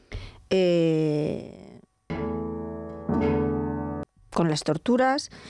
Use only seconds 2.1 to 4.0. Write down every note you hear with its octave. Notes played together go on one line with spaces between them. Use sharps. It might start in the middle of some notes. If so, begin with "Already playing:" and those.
Already playing: E2 E3 A3
E2 D3 A3